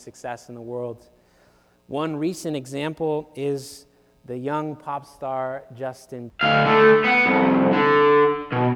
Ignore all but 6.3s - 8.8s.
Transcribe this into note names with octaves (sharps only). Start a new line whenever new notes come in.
D2 F5
D3 A3
B3 F#5
C2 F2
D3
B2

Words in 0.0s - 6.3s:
success in the world. One recent example is the young pop star Justin